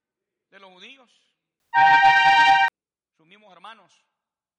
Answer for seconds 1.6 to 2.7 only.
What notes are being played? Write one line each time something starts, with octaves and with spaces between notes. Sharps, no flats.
G5 A#5